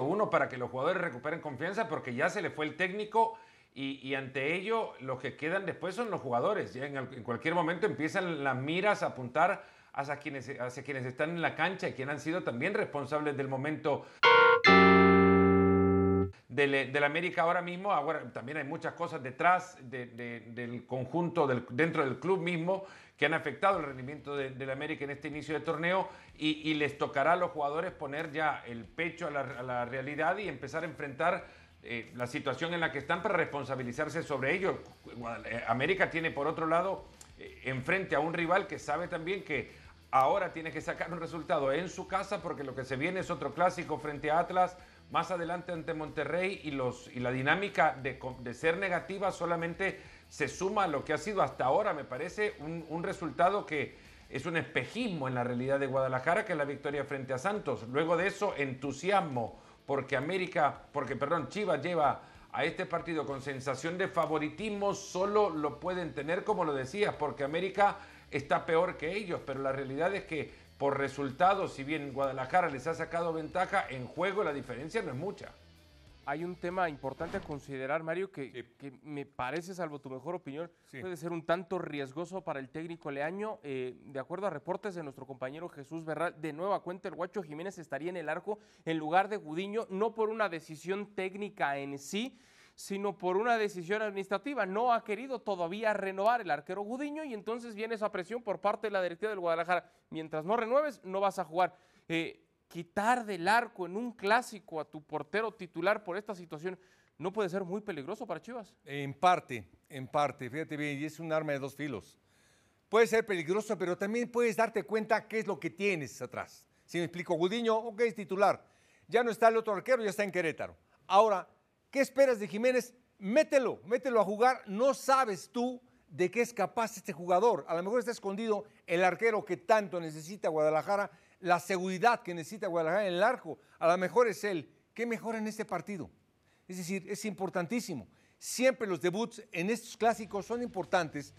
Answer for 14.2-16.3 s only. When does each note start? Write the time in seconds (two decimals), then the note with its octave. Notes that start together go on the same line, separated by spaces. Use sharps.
14.23 A#4 B4 C6 C#6 F6
14.64 F#2 G4 E6 A6 C7